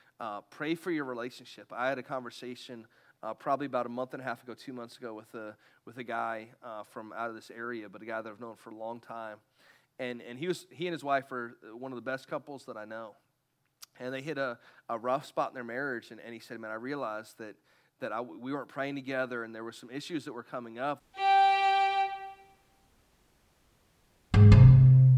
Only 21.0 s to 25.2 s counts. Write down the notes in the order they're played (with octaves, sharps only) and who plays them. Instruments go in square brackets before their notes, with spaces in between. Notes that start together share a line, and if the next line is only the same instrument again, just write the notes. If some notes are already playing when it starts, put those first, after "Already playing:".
[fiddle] G4 G5
[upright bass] G#2
C3